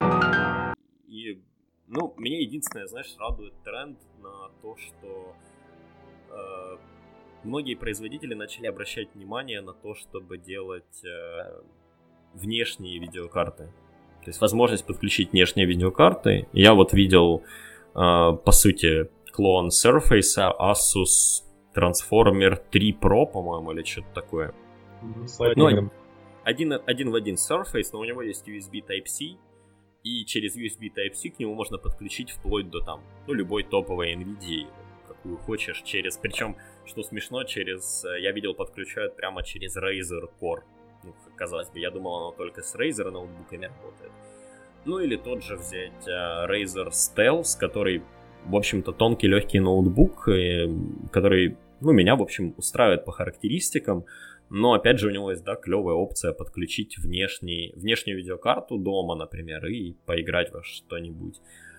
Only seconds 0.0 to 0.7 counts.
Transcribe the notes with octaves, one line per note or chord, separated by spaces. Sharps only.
E2 B2 F#3 D6
D#6
F6
G6